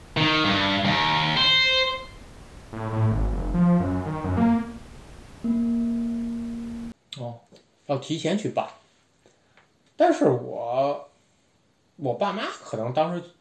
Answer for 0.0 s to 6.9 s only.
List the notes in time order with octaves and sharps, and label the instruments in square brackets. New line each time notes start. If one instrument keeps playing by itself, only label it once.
[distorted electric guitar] D#3
G2
D#2
C5
[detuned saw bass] A2
A2
G#1
F1
F3
F#2
D#3
F#2
A#3
[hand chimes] A#3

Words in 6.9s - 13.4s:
哦，要提前去办。但是我我爸妈可能当时